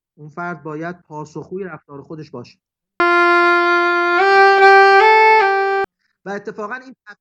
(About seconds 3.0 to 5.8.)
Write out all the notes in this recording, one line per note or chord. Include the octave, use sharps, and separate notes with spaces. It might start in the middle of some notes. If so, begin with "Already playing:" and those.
Already playing: F4
G4
G4
A4
G4